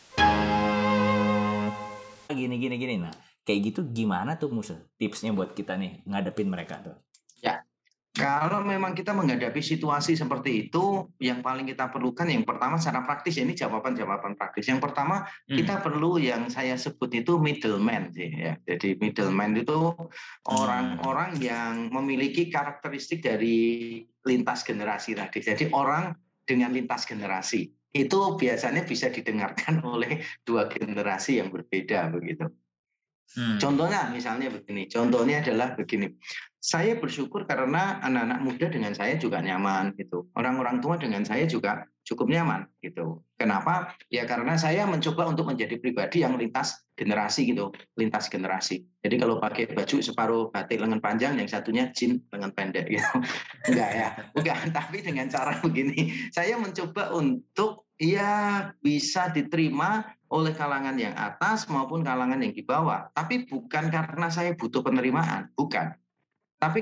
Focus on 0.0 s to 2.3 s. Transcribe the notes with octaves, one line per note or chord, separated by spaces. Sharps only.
D#2 G#2 C5 G#5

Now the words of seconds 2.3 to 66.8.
gini gini gini. Nah kayak gitu gimana tuh musuh tipsnya buat kita nih ngadepin mereka tuh kalau memang kita menghadapi situasi seperti itu, yang paling kita perlukan yang pertama secara praktis ya, ini jawaban-jawaban praktis. Yang pertama hmm. kita perlu yang saya sebut itu middleman sih ya. Jadi middleman itu orang-orang hmm. yang memiliki karakteristik dari lintas generasi tadi. Jadi orang dengan lintas generasi itu biasanya bisa didengarkan oleh dua generasi yang berbeda begitu. Hmm. Contohnya misalnya begini, contohnya adalah begini. Saya bersyukur karena anak-anak muda dengan saya juga nyaman gitu. Orang-orang tua dengan saya juga cukup nyaman gitu. Kenapa? Ya karena saya mencoba untuk menjadi pribadi yang lintas generasi gitu, lintas generasi. Jadi kalau pakai baju separuh batik lengan panjang, yang satunya jin lengan pendek gitu. Enggak ya, enggak. Tapi dengan cara begini, saya mencoba untuk ya bisa diterima oleh kalangan yang atas maupun kalangan yang di bawah. Tapi bukan karena saya butuh penerimaan, bukan. Tapi